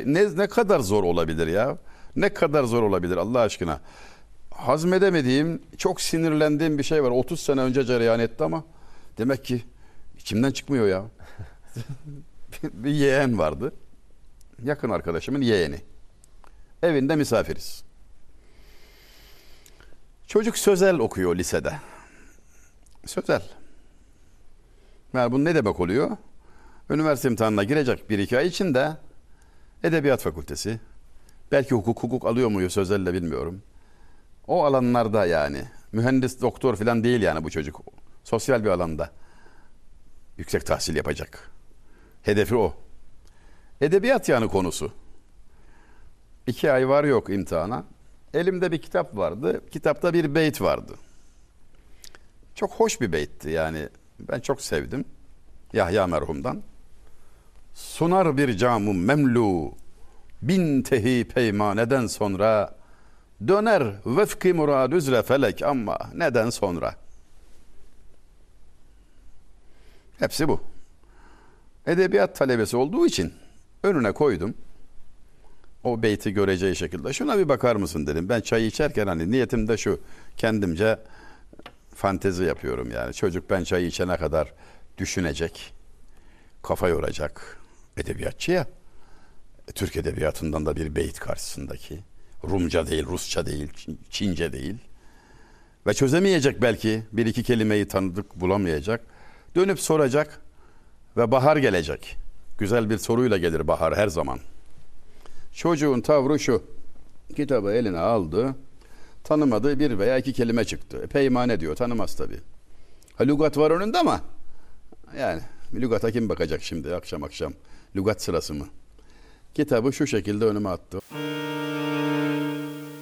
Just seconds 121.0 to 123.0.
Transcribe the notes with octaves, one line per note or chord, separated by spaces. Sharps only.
D3 D#4 A#4